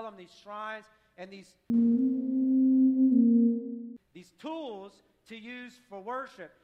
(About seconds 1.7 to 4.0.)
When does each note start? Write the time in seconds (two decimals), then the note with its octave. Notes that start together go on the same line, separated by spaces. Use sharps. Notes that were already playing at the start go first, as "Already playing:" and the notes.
Already playing: A#3
1.98 C4
3.12 A#3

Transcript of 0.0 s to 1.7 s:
them these shrines and these,